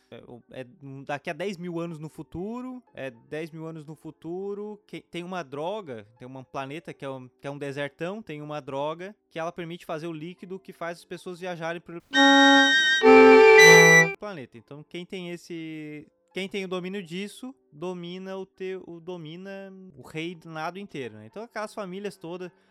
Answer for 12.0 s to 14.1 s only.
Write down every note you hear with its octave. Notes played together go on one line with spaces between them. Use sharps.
C#4 G6 A#6
C4 G4 A4 D7
E3 B6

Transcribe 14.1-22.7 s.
planeta. Então, quem tem esse. Quem tem o domínio disso, domina o teu, o domina o reinado inteiro, né? Então aquelas famílias todas